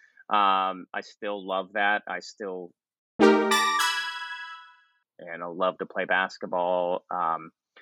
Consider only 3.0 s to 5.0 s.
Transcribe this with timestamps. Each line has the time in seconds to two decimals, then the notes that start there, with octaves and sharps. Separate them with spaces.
3.19 A3 D#4 G4 A#4
3.51 A5 B5 D6 A6 A#6
3.79 B5 E6 F#6 G#6